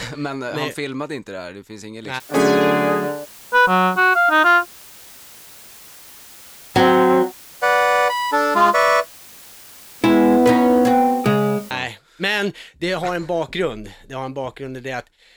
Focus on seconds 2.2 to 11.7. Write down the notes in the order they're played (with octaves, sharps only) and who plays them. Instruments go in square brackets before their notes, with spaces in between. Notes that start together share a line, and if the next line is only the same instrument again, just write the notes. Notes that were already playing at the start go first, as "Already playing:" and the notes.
[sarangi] D3 [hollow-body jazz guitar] F#3 A3 C#4 [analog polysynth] G#4
[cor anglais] B4
F#3
F#4
F5
D#4
F4
[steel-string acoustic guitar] F#3 [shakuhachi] C4
[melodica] B4 D5 F#5
B5
D4 A4
G#3 F4
B4 D5 E5 C#6
[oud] G#3 [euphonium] B3 [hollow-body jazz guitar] E4
[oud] C#4 D#4 B4
C4 F#4
[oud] C#3 [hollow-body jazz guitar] G#3